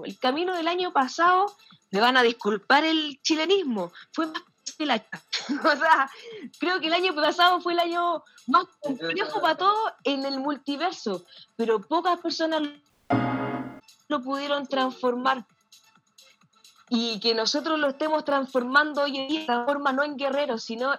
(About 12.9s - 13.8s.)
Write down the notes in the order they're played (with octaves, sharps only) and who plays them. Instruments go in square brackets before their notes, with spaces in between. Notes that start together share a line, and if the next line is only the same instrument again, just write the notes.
[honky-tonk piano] C2 B2 G#3 C#4 D#4 F5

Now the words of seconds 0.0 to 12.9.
el camino del año pasado, me van a disculpar el chilenismo, fue más o sea, creo que el año pasado fue el año más complejo para todo en el multiverso, pero pocas personas